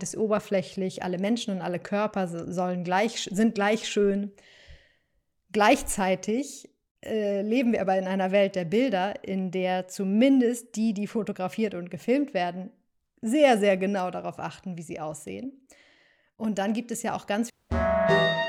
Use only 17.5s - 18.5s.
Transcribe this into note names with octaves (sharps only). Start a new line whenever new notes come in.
D#2 F#3 G#3 E5
E3 G4 A#5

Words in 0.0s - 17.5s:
ist oberflächlich, alle Menschen und alle Körper sollen gleich, sind gleich schön. Gleichzeitig äh, leben wir aber in einer Welt der Bilder, in der zumindest die, die fotografiert und gefilmt werden, sehr, sehr genau darauf achten, wie sie aussehen. Und dann gibt es ja auch ganz